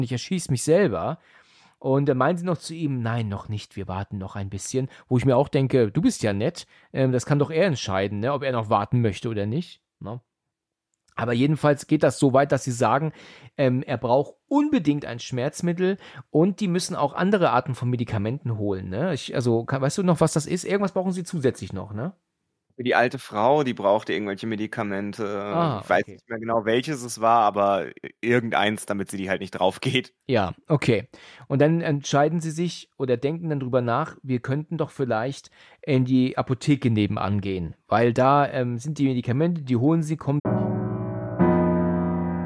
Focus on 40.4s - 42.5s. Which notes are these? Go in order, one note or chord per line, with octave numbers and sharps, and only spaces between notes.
A#1 G#2 D#3 F#3
F2 F3 B3 D#4